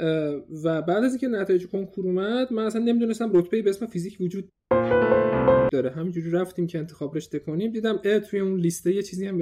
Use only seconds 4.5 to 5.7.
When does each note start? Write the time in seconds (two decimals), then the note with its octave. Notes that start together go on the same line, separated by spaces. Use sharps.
4.71 A#2 C5
4.91 B4
5.02 A3
5.11 C5
5.32 C2
5.48 C5